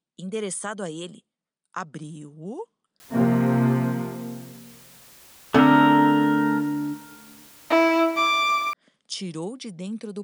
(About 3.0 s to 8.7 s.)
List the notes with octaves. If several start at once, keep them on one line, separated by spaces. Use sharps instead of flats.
C3 F3 A#3
D3 A3 C4 A#4
E4
D6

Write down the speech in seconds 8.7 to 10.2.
tirou de dentro do